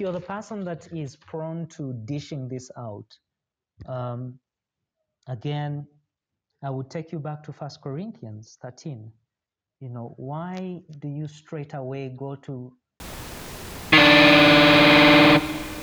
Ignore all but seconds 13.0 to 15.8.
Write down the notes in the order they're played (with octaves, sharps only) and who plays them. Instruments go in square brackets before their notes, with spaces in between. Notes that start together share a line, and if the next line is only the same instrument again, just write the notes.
[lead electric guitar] D#3 D4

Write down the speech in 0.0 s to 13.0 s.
you're the person that is prone to dishing this out, um, again, I would take you back to First Corinthians 13. You know, why do you straight away go to